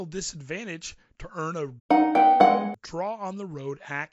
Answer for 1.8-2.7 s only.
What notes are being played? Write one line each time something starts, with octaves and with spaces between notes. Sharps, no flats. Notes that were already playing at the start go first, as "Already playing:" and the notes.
D#4 F#5
B3 G5
G#3 F#5